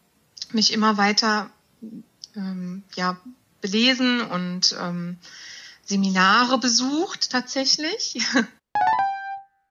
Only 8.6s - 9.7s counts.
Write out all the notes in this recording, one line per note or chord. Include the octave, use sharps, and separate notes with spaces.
G#5
F#5
A5
B5
G5